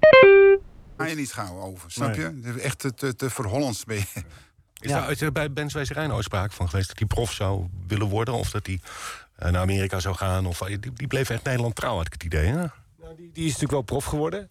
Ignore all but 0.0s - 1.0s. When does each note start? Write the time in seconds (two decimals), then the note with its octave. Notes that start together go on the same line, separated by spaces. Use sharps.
0.03 D#5
0.13 C5
0.23 G4